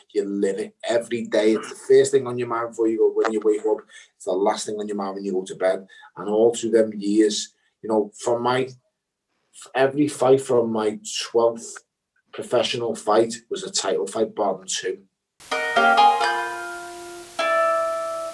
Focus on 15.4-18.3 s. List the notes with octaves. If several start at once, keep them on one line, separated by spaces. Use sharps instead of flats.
A#4 D#5 F#5
A#3 C#4 G4 F5
A#4 G#5 C6 D#6
F4 B5 G6
E4 D5